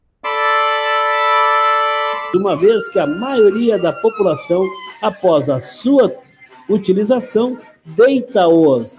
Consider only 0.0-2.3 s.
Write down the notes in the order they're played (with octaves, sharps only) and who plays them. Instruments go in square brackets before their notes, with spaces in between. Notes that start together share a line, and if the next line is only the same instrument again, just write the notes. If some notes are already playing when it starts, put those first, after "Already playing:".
[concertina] A4 D5 B5 C6 D6 E6